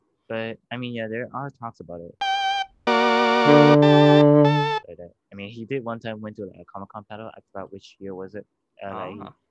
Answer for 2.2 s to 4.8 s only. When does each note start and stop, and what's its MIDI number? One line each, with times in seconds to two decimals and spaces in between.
2.21 2.62 79
2.87 3.74 58
2.87 3.74 66
2.87 3.74 74
3.47 4.71 50
3.82 4.21 67
3.82 4.21 81
4.45 4.78 69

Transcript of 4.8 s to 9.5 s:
Like that. I mean, he did one time went to like a Comic Con panel. I forgot which year was it. Uh, like, he, Ah,